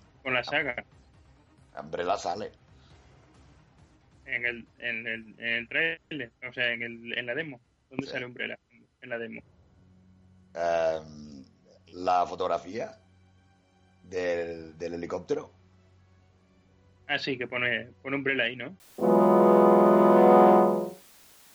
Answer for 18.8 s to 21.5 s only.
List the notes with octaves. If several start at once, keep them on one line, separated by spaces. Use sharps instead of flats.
E2 F#3 G#3 B3 F4